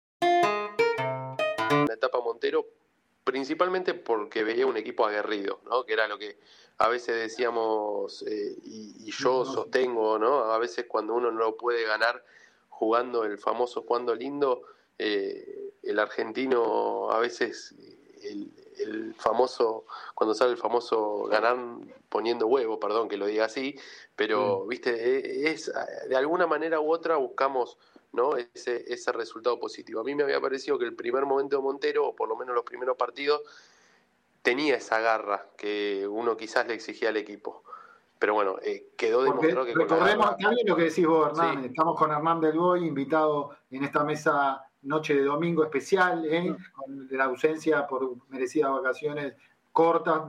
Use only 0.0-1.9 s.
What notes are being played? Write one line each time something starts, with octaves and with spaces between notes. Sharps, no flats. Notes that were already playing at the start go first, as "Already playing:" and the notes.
F4
G#3
A#4
C3
D#5
A2
D3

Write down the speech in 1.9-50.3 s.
la etapa Montero, principalmente porque veía un equipo aguerrido, ¿no? que era lo que a veces decíamos, eh, y, y, yo sostengo, ¿no? a veces cuando uno no puede ganar jugando el famoso cuando lindo, eh, el argentino a veces, el, el, famoso, cuando sale el famoso ganar poniendo huevo, perdón que lo diga así, pero, mm. viste, es, de alguna manera u otra buscamos ¿no? Ese, ese resultado positivo. A mí me había parecido que el primer momento de Montero, o por lo menos los primeros partidos, tenía esa garra que uno quizás le exigía al equipo. Pero bueno, eh, quedó demostrado que... Recordemos con también lo que decís vos, Hernán. Sí. Estamos con Hernán Del Boy, invitado en esta mesa noche de domingo especial, ¿eh? con la ausencia por merecidas vacaciones cortas.